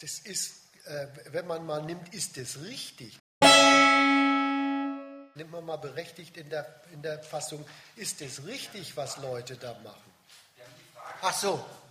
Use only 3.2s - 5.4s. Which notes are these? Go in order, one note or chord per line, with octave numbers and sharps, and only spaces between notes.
C#4 E5